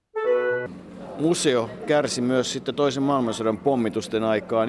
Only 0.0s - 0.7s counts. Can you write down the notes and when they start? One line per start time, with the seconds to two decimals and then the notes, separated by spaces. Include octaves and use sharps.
0.16 A4
0.25 B2 F#4 B4
0.51 B2